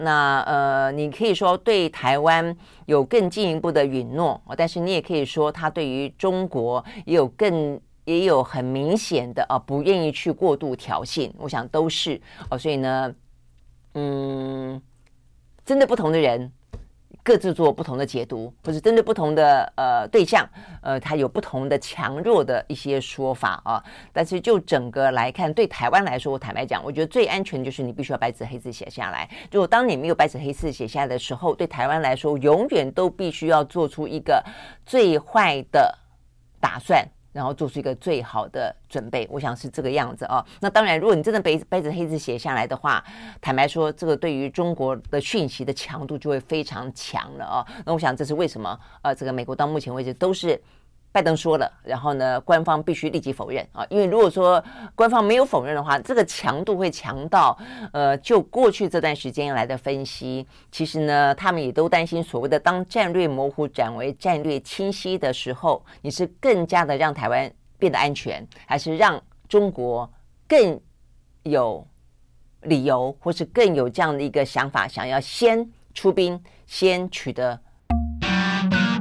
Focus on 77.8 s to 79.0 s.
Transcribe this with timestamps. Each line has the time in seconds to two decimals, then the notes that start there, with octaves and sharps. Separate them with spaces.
77.90 D2 A#3
78.23 F#3 G3 E4 F#4
78.72 A#2 E3 F#3 G3 F#6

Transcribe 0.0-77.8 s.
那呃，你可以说对台湾有更进一步的允诺，但是你也可以说他对于中国也有更也有很明显的啊，不愿意去过度挑衅。我想都是哦，所以呢，嗯，真的不同的人。各自做不同的解读，或者针对不同的呃对象，呃，他有不同的强弱的一些说法啊。但是就整个来看，对台湾来说，我坦白讲，我觉得最安全就是你必须要白纸黑字写下来。如果当你没有白纸黑字写下来的时候，对台湾来说，永远都必须要做出一个最坏的打算。然后做出一个最好的准备，我想是这个样子啊。那当然，如果你真的白白纸黑字写下来的话，坦白说，这个对于中国的讯息的强度就会非常强了啊。那我想这是为什么？呃，这个美国到目前为止都是。拜登说了，然后呢，官方必须立即否认啊，因为如果说官方没有否认的话，这个强度会强到，呃，就过去这段时间来的分析，其实呢，他们也都担心，所谓的当战略模糊转为战略清晰的时候，你是更加的让台湾变得安全，还是让中国更有理由，或是更有这样的一个想法，想要先出兵，先取得。